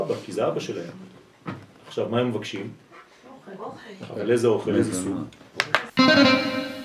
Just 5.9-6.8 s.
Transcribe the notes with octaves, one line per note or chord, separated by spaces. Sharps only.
C4
D#4
C#4
C4